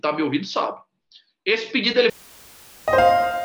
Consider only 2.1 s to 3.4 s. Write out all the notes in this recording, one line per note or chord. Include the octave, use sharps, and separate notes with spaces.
D#5
C5
F5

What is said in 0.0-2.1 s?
está me ouvindo sabe. Esse pedido ele